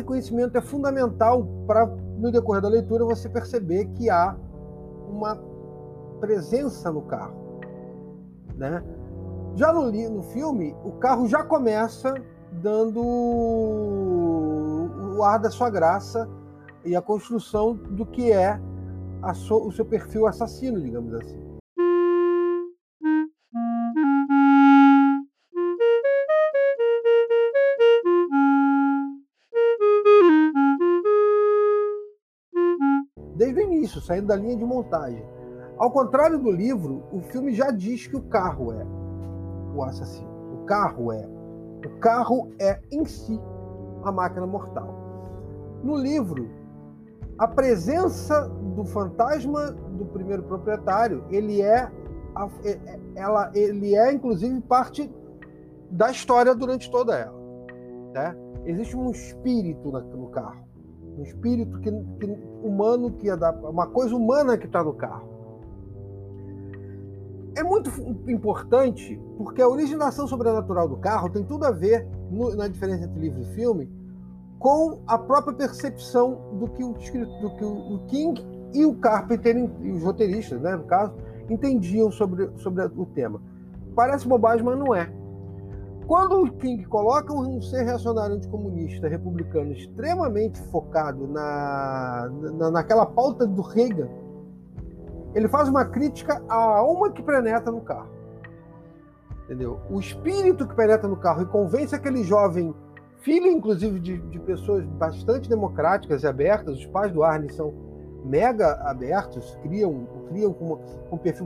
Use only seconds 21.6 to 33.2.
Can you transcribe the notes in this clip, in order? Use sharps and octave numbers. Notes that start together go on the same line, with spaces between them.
F4
D#4
A#3
D#4
C#4
C#4
F4
A#4
C#5
D#5
C#5
A#4
A#4
A#4
C#5
A#4
F4
C#4
A#4
G#4
G#4
F4
D#4
C#4
F4
G#4
F4
C#4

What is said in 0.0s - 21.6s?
conhecimento é fundamental para, no decorrer da leitura, você perceber que há uma presença no carro. Né? Já no, no filme, o carro já começa dando o ar da sua graça e a construção do que é so, o seu perfil assassino, digamos assim.